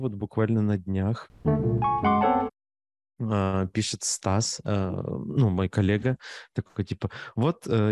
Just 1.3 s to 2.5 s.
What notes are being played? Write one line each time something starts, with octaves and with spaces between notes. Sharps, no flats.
D#2 D3 A3
C2 A#2
G#5 C#6
F#2 G#3 F#5 C6 D6
B3 C4 A4 C#5 F#5 A5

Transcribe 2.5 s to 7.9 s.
а, пишет Стас, а, ну, мой коллега, такой типа, вот, э,